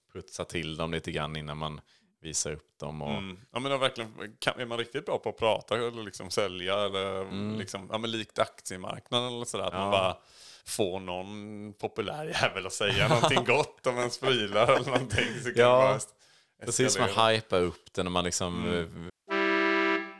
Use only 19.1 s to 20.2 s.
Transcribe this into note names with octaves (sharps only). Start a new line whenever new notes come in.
G3 E4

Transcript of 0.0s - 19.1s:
Putsa till dem lite grann innan man visar upp dem. Och, Ja, men verkligen, kan, är man riktigt bra på att prata eller liksom sälja eller Mm. liksom, ja, men likt aktiemarknaden eller sådär. Att man bara får någon populär jävel att säga någonting gott om ens prylar eller någonting. Så kan Ja, Precis, man hypar upp den och man liksom Mm.